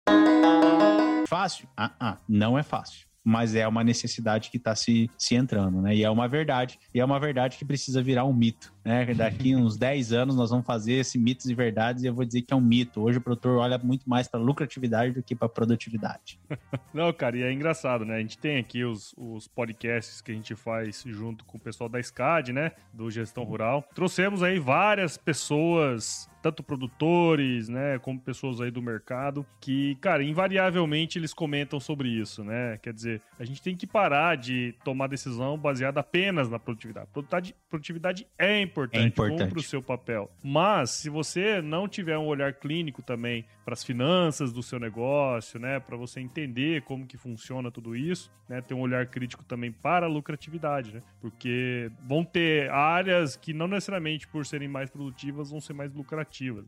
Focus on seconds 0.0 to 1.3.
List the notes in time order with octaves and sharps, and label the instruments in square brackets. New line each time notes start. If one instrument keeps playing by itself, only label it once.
[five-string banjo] G#3 [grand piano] D#4
[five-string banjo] B3
E3
E3
G#3
B3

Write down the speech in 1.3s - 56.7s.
Fácil? Ah, ah não é fácil mas é uma necessidade que está se, se entrando, né? E é uma verdade, e é uma verdade que precisa virar um mito, né? Daqui uns 10 anos nós vamos fazer esse mitos e verdades e eu vou dizer que é um mito. Hoje o produtor olha muito mais para lucratividade do que para produtividade. Não, cara, e é engraçado, né? A gente tem aqui os, os podcasts que a gente faz junto com o pessoal da SCAD, né? Do Gestão Rural. Trouxemos aí várias pessoas tanto produtores, né, como pessoas aí do mercado, que, cara, invariavelmente eles comentam sobre isso, né? Quer dizer, a gente tem que parar de tomar decisão baseada apenas na produtividade. Produtividade, produtividade é importante, é importante. cumpre o seu papel. Mas, se você não tiver um olhar clínico também para as finanças do seu negócio, né, para você entender como que funciona tudo isso, né, ter um olhar crítico também para a lucratividade, né? Porque vão ter áreas que não necessariamente por serem mais produtivas vão ser mais lucrativas